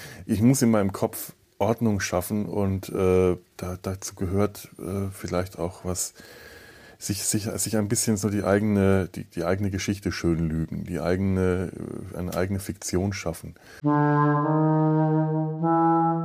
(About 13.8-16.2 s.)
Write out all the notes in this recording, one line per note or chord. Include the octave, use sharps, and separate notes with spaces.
D3
D#3
E3